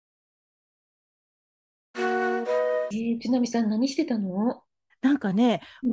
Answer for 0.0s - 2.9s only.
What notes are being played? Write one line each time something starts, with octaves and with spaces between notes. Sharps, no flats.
A#3 F#4
B4 D#5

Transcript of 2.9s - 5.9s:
えー、ちなみさん何してたの？なんかね、うん。